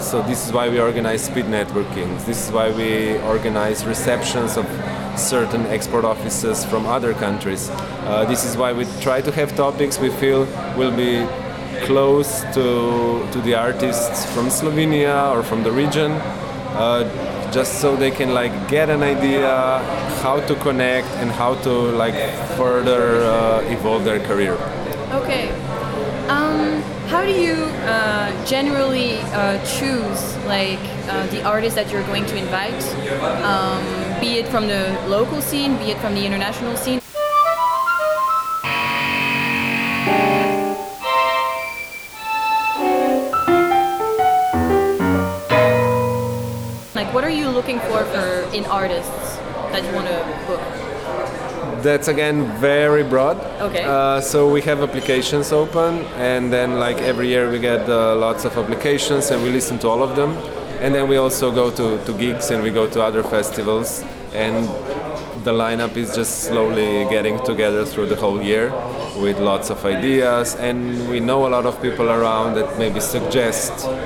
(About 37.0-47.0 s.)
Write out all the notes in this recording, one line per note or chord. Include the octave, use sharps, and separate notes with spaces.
D5
D6
E5
B5
C6
F6
D#5
C6
E6
C#3 A#3
G#3 D4 G4
C5 E5 A#5 C6 D6 E6
D7
A5 E6
C4 D4 F#4 G#4 C5 C#5
E6
F4
G5
A4
F#5
E2
G4
F#2
D5
F#2 A#2 B4 D#5